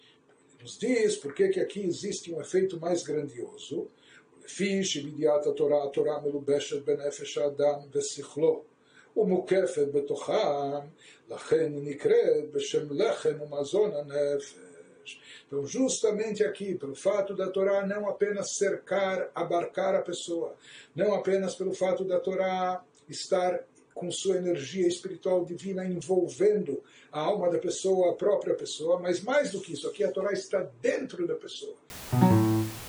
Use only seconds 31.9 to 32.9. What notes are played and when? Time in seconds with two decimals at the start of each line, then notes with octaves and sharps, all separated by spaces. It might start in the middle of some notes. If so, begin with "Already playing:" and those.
32.12 B2
32.21 F#3
32.30 A2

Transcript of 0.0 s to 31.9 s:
Ele nos diz por que aqui existe um efeito mais grandioso. לפי שבידיעת התורה, התורה מלובשת בנפש האדם ושכלו, ומוקפת בתוכם, לכן היא נקראת בשם לחם ומזון הנפש. Então, justamente aqui, pelo fato da Torá não apenas cercar, abarcar a pessoa, não apenas pelo fato da Torá estar com sua energia espiritual divina envolvendo a alma da pessoa, a própria pessoa, mas mais do que isso, aqui a Torá está dentro da pessoa.